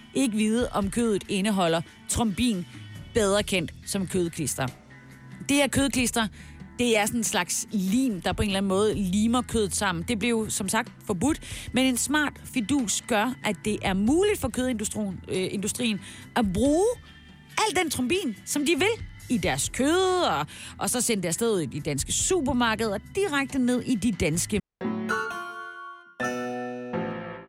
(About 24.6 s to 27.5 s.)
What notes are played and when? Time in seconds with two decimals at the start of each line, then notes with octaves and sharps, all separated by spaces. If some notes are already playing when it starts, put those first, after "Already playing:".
24.81 A2 F#3
25.09 A4 C#6 F6 F#6
25.31 F4
26.20 B2 F#5 E6 A6
26.93 A1 F3